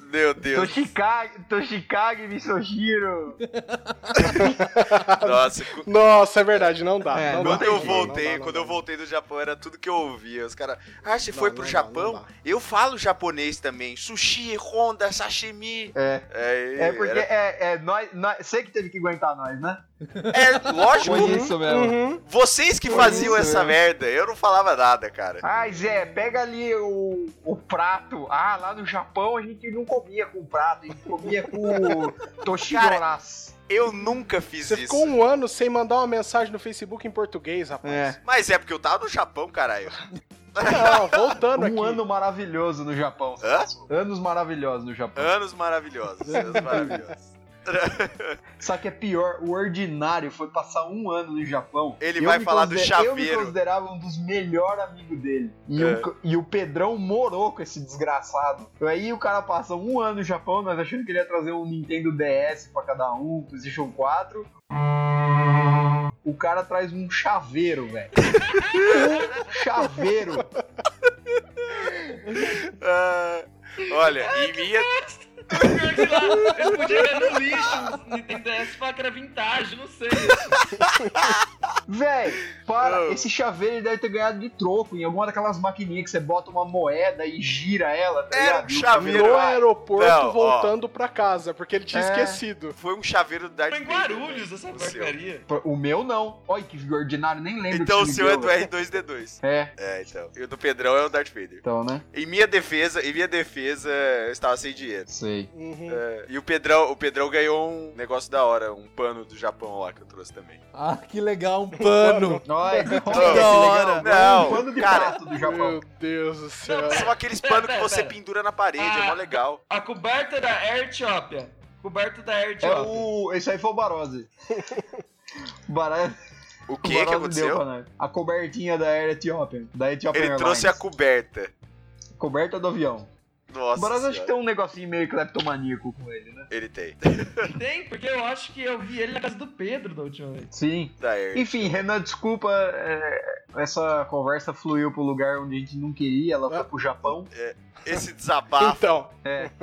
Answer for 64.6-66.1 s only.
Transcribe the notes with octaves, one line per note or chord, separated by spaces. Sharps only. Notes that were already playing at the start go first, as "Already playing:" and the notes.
D3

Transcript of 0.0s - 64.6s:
Meu Deus. Toshikage, Toshikage Misohiro. Nossa, cu- Nossa, é verdade, não dá. É, não não dá. quando eu voltei, Não dá, não quando dá. eu voltei do Japão, era tudo que eu ouvia. Os caras, ah, você Não, foi pro não dá, Japão? não. Eu falo japonês também. Sushi, Honda, sashimi. É. É, É porque era- é, é nós, nós. Você que teve que aguentar nós, né? É lógico. Foi isso mesmo. Uhum. Vocês que Foi faziam essa mesmo. merda, eu não falava nada, cara. Ai, Zé, pega ali o, o prato. Ah, lá no Japão a gente não comia com prato, a gente comia com Toshidoras. Eu nunca fiz Você isso. ficou um ano sem mandar uma mensagem no Facebook em português, rapaz. É. Mas é porque eu tava no Japão, caralho. Não, voltando aqui. Um ano maravilhoso no Japão. você Hã? Anos maravilhosos no Japão. Anos maravilhosos. Anos maravilhosos. Só que é pior, o ordinário foi passar um ano no Japão. Ele vai falar do consider- Eu me chaveiro. considerava um dos melhores amigos dele. E, É. o, e o Pedrão morou com esse desgraçado. Aí o cara passa um ano no Japão, nós achando que ele ia trazer um Nintendo DS pra cada um, PlayStation 4.